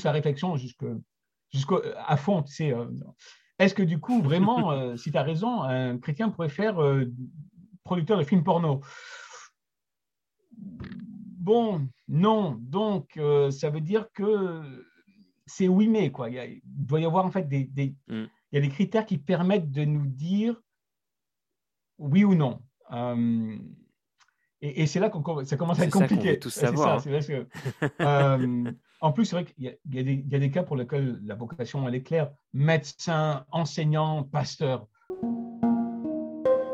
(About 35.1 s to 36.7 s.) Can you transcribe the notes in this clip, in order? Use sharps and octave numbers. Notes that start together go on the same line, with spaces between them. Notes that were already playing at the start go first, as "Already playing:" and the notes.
Already playing: F#4
A#3
A#3
D#4
C5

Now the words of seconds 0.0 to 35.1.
la réflexion jusqu'à fond, tu sais. Est-ce que du coup, vraiment, si tu as raison, un chrétien pourrait faire producteur de films porno? Bon, non. Donc, euh, ça veut dire que c'est oui, mais quoi. Il, doit y avoir en fait des, mm. il y a des critères qui permettent de nous dire oui ou non. Euh, et, c'est là que ça commence à être compliqué. tout savoir. Euh, en plus, c'est vrai qu'il y, y, a des cas pour lesquels la vocation elle est claire. Médecin, enseignant, pasteur.